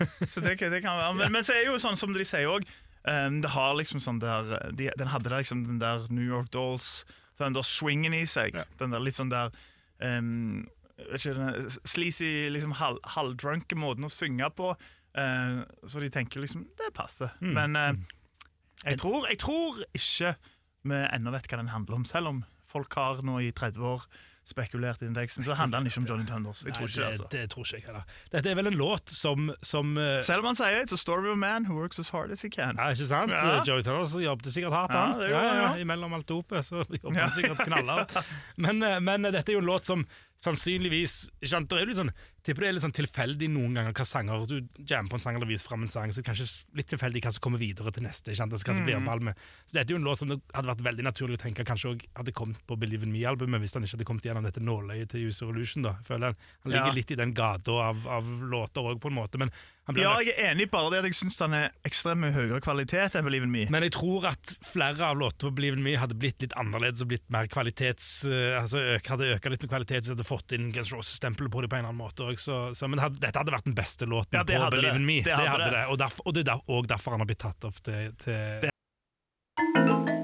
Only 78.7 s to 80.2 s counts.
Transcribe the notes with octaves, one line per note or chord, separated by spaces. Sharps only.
D#4 E4 A#5
E3 A3 C4 C#4 A#4 C5
A4 A#4 G#5 C6
D#4 D#5 E5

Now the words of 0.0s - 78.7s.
Så det, det kan være. Men, men så er jo sånn som de sier òg Det har liksom sånn der de, Den hadde der liksom den der New York Dolls Den der swingen i seg. Ja. Den der litt sånn der um, ikke, den Sleazy, liksom hal, halvdrunke måten å synge på. Uh, så de tenker liksom Det passer. Mm. Men eh, jeg, tror, jeg tror ikke vi ennå vet hva den handler om, selv om folk har nå i 30 år spekulert i indeksen, så handler den ikke om Johnny Thunders. Jeg tror ikke det, altså. det, det tror ikke jeg heller. Dette er vel en låt som, som eh, Selv om han sier it's a story of a man who works as hard as he can. Ja, ikke sant? Ja. Johnny Tellers jobbet sikkert hardt, Ja, han. det Ja, ja, ja. Imellom alt dopet så jobbet Ja. han sikkert knallhardt. Men, eh, men dette er jo en låt som sannsynligvis sant? Det er litt sånn, tipper det er litt sånn tilfeldig noen ganger hva sanger Du jammer på en sang eller viser fram en sang, så er kanskje litt tilfeldig hva som kommer videre til neste. Ikke sant? det som blir Mm. ball med. Så dette er jo en låt som det hadde vært veldig naturlig å tenke kanskje også hadde kommet på Believe in Me-albumet, hvis han ikke hadde kommet gjennom dette nåløyet til User Illusion. da. Føler han, han ligger Ja. litt i den gata av, av låter òg, på en måte. Men Ja, jeg er enig, bare det at jeg syns den er ekstremt mye høyere kvalitet enn Believe in Me. Men jeg tror at flere av låtene på Believe in Me hadde blitt litt annerledes og blitt mer kvalitets... eh, altså hadde øka litt med kvalitet hvis jeg hadde fått inn Guns Roses-stempelet på det på en eller annen måte. så, men hadde, dette hadde vært den beste låten Ja, på Believe det. in Me. Det hadde det. Og, derfor, og det er òg derfor han har blitt tatt opp til, til, Det